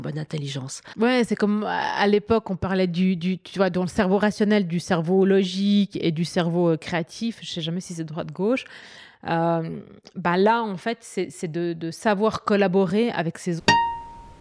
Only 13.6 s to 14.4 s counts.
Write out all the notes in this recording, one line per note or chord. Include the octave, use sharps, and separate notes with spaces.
A#5